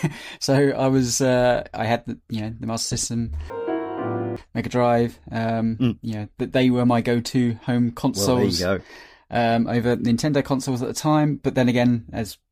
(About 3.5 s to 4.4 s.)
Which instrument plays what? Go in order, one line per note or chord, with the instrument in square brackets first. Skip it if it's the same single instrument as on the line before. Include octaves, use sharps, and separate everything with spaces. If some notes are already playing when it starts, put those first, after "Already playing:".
Already playing: [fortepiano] G#1 G#2 A#4 C5
E4 F#4
A2 F#3 B3 D4 F4 G4